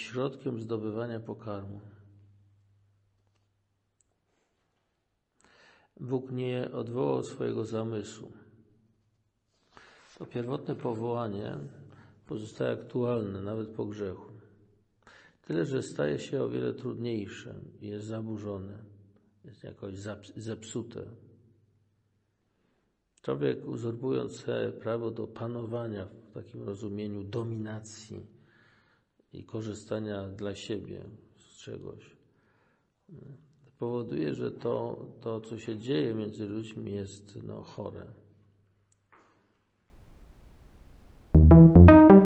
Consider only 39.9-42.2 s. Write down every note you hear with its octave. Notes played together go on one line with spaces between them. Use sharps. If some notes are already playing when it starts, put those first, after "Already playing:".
D#2
E3
F2
D#4
G3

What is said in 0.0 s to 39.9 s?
środkiem zdobywania pokarmu. Bóg nie odwołał swojego zamysłu. To pierwotne powołanie pozostaje aktualne nawet po grzechu. Tyle, że staje się o wiele trudniejsze jest zaburzone, jest jakoś zepsute. Człowiek uzurpując prawo do panowania w takim rozumieniu dominacji i korzystania dla siebie z czegoś, powoduje, że to, to co się dzieje między ludźmi jest no, chore.